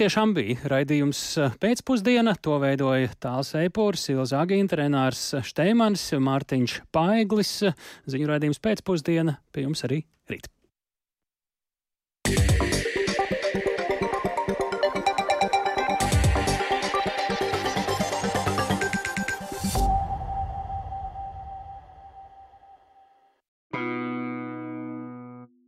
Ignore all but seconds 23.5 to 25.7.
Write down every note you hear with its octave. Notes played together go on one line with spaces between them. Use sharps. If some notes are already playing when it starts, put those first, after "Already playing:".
B2 B3 D#4 F4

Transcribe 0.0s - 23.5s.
tiešām bija raidījums eh, pēcpusdiena. To veidoja Tāls Eipūrs, Ilza Agīnta, Renārs Šteimans, Mārtiņš Paiglis. Ziņu raidījums pēcpusdiena pie jums arī rīt. Yeah.